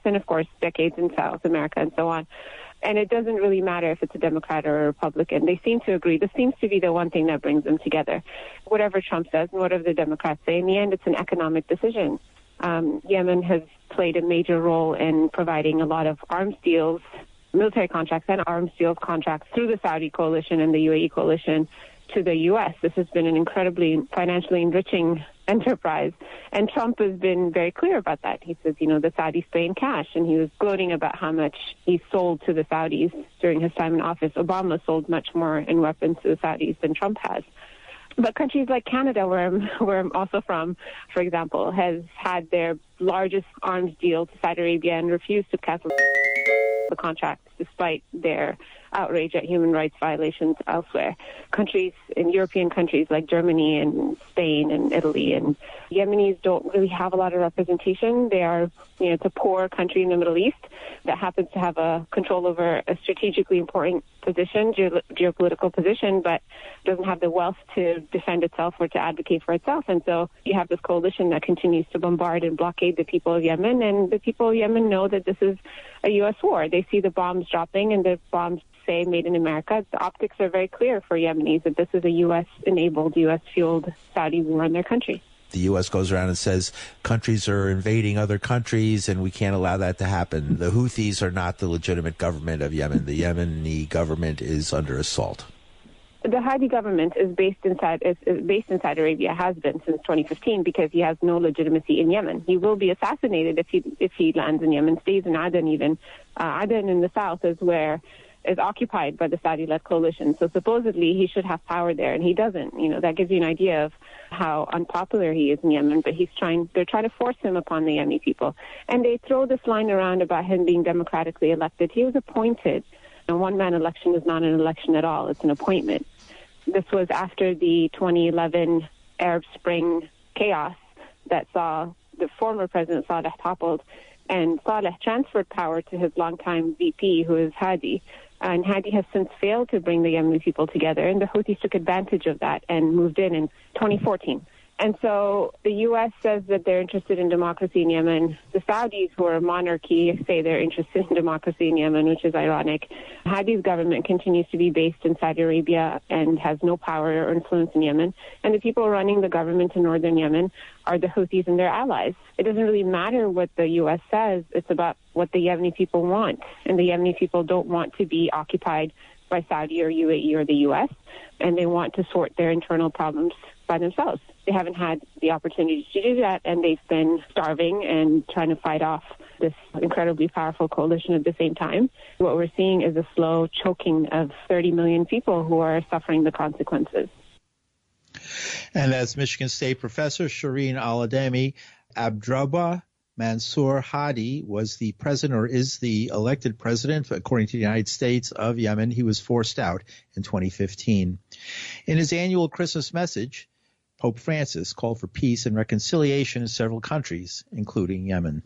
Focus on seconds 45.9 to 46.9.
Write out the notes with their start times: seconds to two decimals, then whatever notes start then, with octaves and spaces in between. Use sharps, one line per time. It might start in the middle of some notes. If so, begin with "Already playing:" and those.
Already playing: G#4 C#5 F5
45.98 A#6
46.15 B6
46.24 C7
46.36 C#7
46.46 A4 C#5 F5 C7